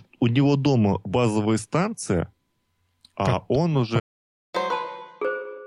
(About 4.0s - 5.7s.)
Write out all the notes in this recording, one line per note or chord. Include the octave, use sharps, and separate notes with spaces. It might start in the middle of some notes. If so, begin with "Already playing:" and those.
F#3 G#3 C5
B4 A5 C6
G#4 C5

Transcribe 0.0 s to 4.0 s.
у, него дома базовая станция, а как? он уже...